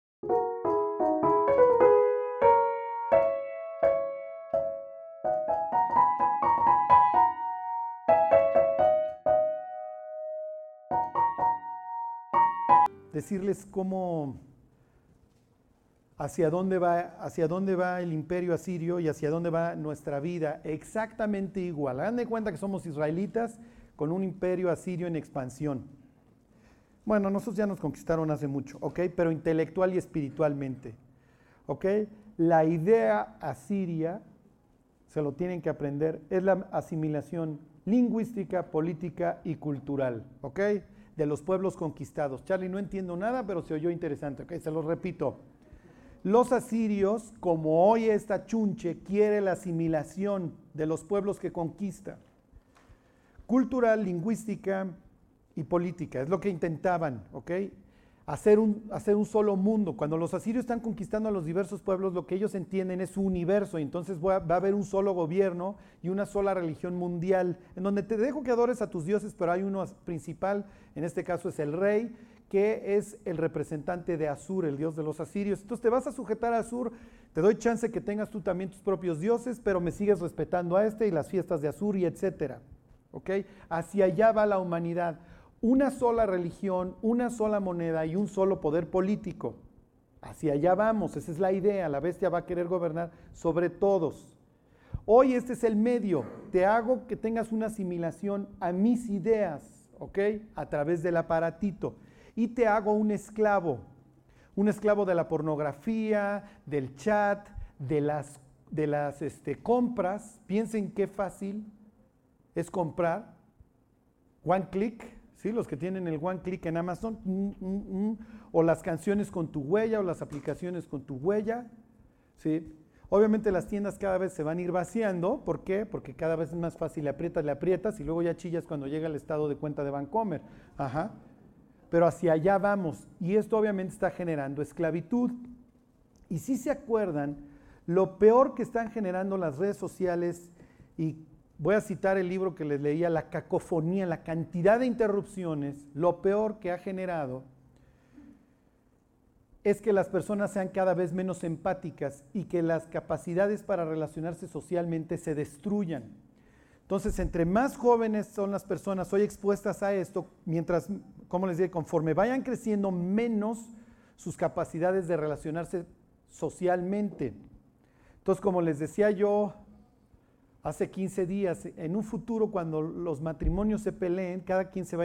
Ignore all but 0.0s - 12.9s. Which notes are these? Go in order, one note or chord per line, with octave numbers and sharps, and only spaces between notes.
G#4
F#4 A#4
E4 G#4
D#4 F#4
E4 G#4
C#5
B4
A#4
G#4 B4
A#4 C#5
C#5 E5
C#5 E5
C#5 E5
D#5 F#5
E5 G#5
F#5 A#5
A#5
G#5 B5
G#5 B5
A#5 C#6
A#5
G#5 B5
G#5 B5
F#5 A#5
E5 G#5
C#5 E5
C#5 E5
D#5 F#5
D#5 F#5
F#5 A#5
A#5 C#6
F#5 A#5
A#5 C#6
G#5 B5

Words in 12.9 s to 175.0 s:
decirles cómo, hacia dónde va, hacia dónde va el imperio asirio y hacia dónde va nuestra vida, exactamente igual. Hagan de cuenta que somos israelitas con un imperio asirio en expansión. Bueno, nosotros ya nos conquistaron hace mucho, ¿ok? Pero intelectual y espiritualmente, ¿ok? La idea asiria se lo tienen que aprender, es la asimilación lingüística, política y cultural, ¿ok? De los pueblos conquistados. Charlie, no entiendo nada, pero se oyó interesante, ¿ok? Se lo repito. Los asirios, como hoy esta chunche, quiere la asimilación de los pueblos que conquista. Cultural, lingüística y política, es lo que intentaban, ¿ok? Hacer un, hacer un solo mundo. Cuando los asirios están conquistando a los diversos pueblos, lo que ellos entienden es su universo, y entonces va a haber un solo gobierno y una sola religión mundial, en donde te dejo que adores a tus dioses, pero hay uno principal, en este caso es el rey, que es el representante de Asur, el dios de los asirios. Entonces te vas a sujetar a Asur, te doy chance que tengas tú también tus propios dioses, pero me sigues respetando a este y las fiestas de Asur y etcétera. ¿Ok? Hacia allá va la humanidad una sola religión, una sola moneda y un solo poder político. Hacia allá vamos, esa es la idea, la bestia va a querer gobernar sobre todos. Hoy este es el medio, te hago que tengas una asimilación a mis ideas, ¿ok? A través del aparatito. Y te hago un esclavo, un esclavo de la pornografía, del chat, de las, de las este, compras. Piensen qué fácil es comprar. One click, los que tienen el one click en Amazon, mm, mm, mm, o las canciones con tu huella o las aplicaciones con tu huella. ¿sí? Obviamente las tiendas cada vez se van a ir vaciando, ¿por qué? Porque cada vez es más fácil, le aprietas, le aprietas y luego ya chillas cuando llega el estado de cuenta de Vancomer. Ajá. Pero hacia allá vamos y esto obviamente está generando esclavitud. Y si se acuerdan, lo peor que están generando las redes sociales y Voy a citar el libro que les leía, La cacofonía, la cantidad de interrupciones, lo peor que ha generado es que las personas sean cada vez menos empáticas y que las capacidades para relacionarse socialmente se destruyan. Entonces, entre más jóvenes son las personas hoy expuestas a esto, mientras, como les dije, conforme vayan creciendo, menos sus capacidades de relacionarse socialmente. Entonces, como les decía yo hace 15 días, en un futuro cuando los matrimonios se peleen, cada quien se va